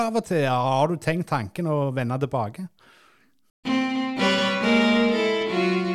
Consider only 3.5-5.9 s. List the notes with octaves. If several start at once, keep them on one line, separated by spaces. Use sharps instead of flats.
C4
G3 B4 C#5
G#3 A#3 A#4
E4 A4
F#3 F4 F#4